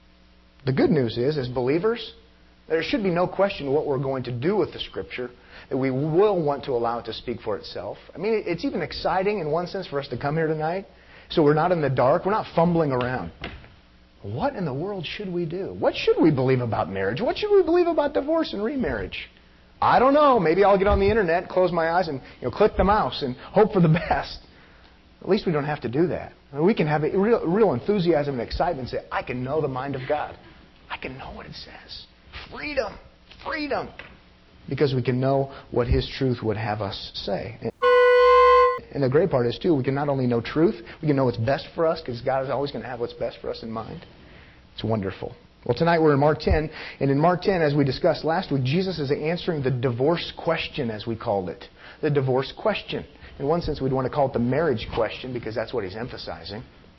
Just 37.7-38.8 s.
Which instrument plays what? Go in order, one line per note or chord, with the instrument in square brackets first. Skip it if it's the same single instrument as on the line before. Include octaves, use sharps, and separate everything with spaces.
[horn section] B4 C6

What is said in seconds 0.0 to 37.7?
The good news is, as believers, there should be no question what we're going to do with the Scripture that we will want to allow it to speak for itself. I mean, it's even exciting in one sense for us to come here tonight. So we're not in the dark. We're not fumbling around. What in the world should we do? What should we believe about marriage? What should we believe about divorce and remarriage? I don't know. Maybe I'll get on the internet, close my eyes, and you know, click the mouse and hope for the best. At least we don't have to do that. I mean, we can have a real, real enthusiasm and excitement and say, I can know the mind of God. I can know what it says. Freedom. Freedom because we can know what His truth would have us say.